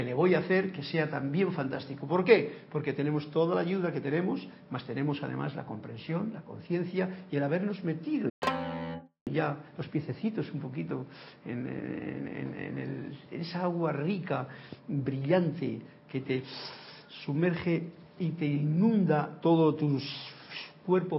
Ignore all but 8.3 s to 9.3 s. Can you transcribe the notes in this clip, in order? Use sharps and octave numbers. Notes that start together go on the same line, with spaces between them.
E2 C4 C5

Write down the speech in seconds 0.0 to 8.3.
le voy a hacer que sea también fantástico. ¿Por qué? Porque tenemos toda la ayuda que tenemos, más tenemos además la comprensión, la conciencia y el habernos metido